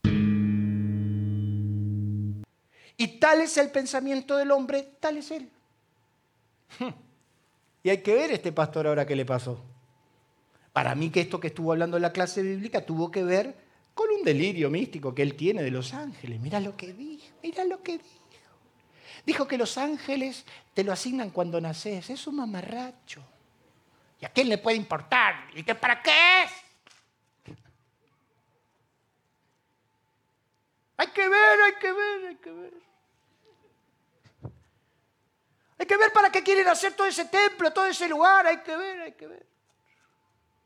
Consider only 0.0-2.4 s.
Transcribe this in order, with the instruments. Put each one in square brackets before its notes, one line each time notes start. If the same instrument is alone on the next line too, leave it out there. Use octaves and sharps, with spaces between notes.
[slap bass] G#2 D3 G#3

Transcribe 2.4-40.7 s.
Y tal es el pensamiento del hombre, tal es él. Y hay que ver este pastor ahora qué le pasó. Para mí que esto que estuvo hablando en la clase bíblica tuvo que ver con un delirio místico que él tiene de los ángeles. Mira lo que dijo, mira lo que dijo. Dijo que los ángeles te lo asignan cuando naces. Es un mamarracho. ¿Y a quién le puede importar? ¿Y qué para qué es? Hay que ver, hay que ver, hay que ver. Hay que ver para qué quieren hacer todo ese templo, todo ese lugar. Hay que ver, hay que ver.